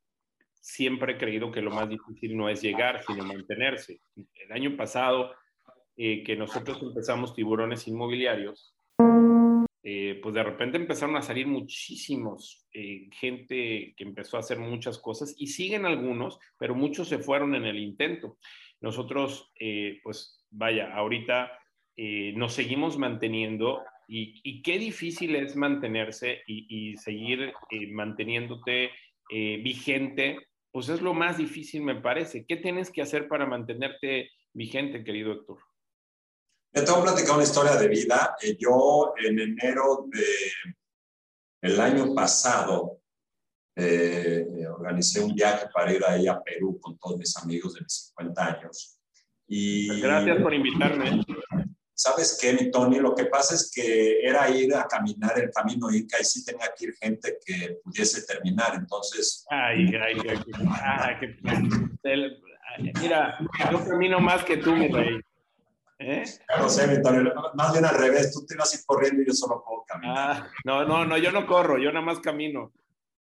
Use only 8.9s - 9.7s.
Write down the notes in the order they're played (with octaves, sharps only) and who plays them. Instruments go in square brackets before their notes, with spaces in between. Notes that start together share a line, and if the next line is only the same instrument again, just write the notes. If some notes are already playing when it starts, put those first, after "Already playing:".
[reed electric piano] A#3